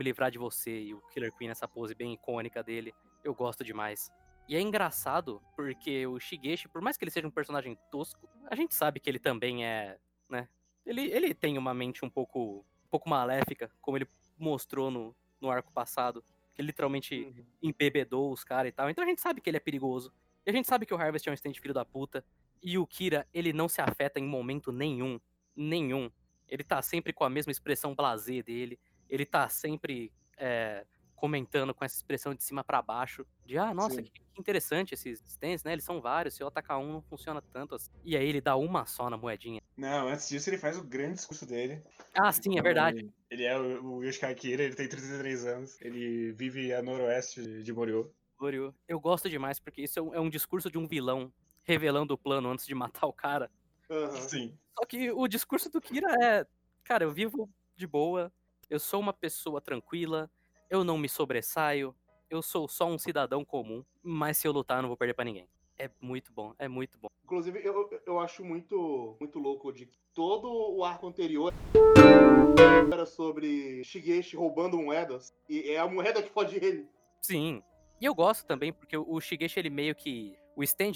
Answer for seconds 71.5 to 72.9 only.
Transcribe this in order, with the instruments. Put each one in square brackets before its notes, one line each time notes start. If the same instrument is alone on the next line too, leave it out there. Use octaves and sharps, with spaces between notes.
[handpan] A4
[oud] C3 C4 [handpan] D4 D#4 [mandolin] A5 E6
[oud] E3 [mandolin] F4 B4 C#5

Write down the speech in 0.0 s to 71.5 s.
me livrar de você. E o Killer Queen nessa pose bem icônica dele. Eu gosto demais. E é engraçado, porque o Shigeshi, por mais que ele seja um personagem tosco, a gente sabe que ele também é, né? Ele, ele tem uma mente um pouco, um pouco maléfica, como ele mostrou no, no arco passado. Que ele literalmente embebedou os caras e tal. Então a gente sabe que ele é perigoso. E a gente sabe que o Harvest é um stand filho da puta. E o Kira, ele não se afeta em momento nenhum. Nenhum. Ele tá sempre com a mesma expressão blasé dele. Ele tá sempre é, comentando com essa expressão de cima pra baixo. De, ah, nossa, que, que interessante esses stands, né? Eles são vários. Se eu atacar um, não funciona tanto assim. E aí ele dá uma só na moedinha. Não, antes disso ele faz o grande discurso dele. Ah, sim, é verdade. Ele, ele é o, o Kira, ele tem 33 anos. Ele vive a noroeste de Moryo. Goryo. Eu gosto demais, porque isso é um, é um discurso de um vilão revelando o plano antes de matar o cara. Aham. Sim. Só que o discurso do Kira é, cara, eu vivo de boa, eu sou uma pessoa tranquila, eu não me sobressaio, eu sou só um cidadão comum, mas se eu lutar eu não vou perder pra ninguém. É muito bom, é muito bom. Inclusive, eu, eu acho muito, muito louco de que todo o arco anterior